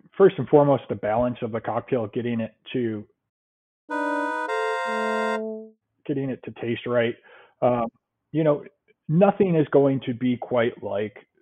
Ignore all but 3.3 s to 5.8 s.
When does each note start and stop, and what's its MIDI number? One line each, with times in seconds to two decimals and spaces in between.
3.90 4.28 62
3.90 4.46 63
3.90 4.46 71
4.48 4.74 69
4.48 5.35 72
4.48 5.35 77
4.48 5.35 82
4.88 5.69 57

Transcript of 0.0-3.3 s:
first and foremost the balance of the cocktail getting it to